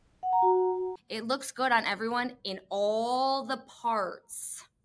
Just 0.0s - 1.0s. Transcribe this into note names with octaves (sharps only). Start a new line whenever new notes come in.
F#5
A#5
F#4